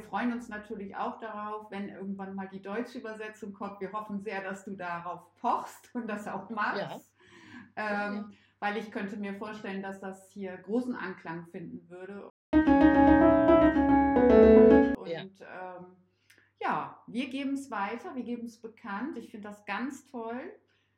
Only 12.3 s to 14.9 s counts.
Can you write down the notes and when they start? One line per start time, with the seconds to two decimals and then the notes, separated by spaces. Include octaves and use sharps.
12.53 D#4
12.67 C#4
12.81 D#4
12.94 C#4
13.07 D#4
13.21 E4
13.48 E4
13.61 D#4
13.75 C#4
13.89 C#4
14.16 B3
14.30 A3
14.43 A3
14.56 B3
14.70 C#4